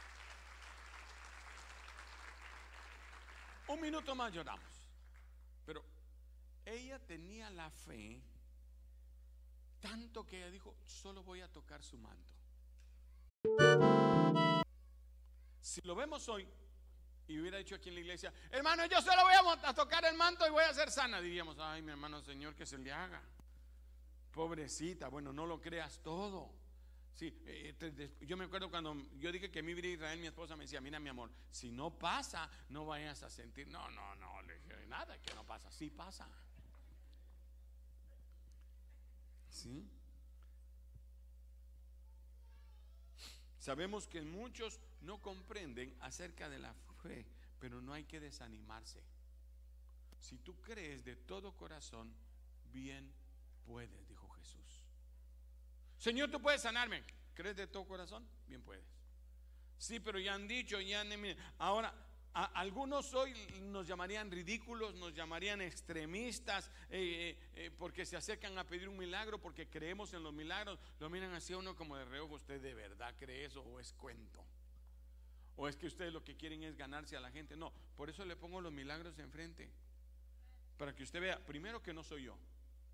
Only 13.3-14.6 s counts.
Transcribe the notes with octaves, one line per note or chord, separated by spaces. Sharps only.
A4
D3 F#4 A#4 D5 F#6
G3 A3 C4 E4
E3 D4
E5 B5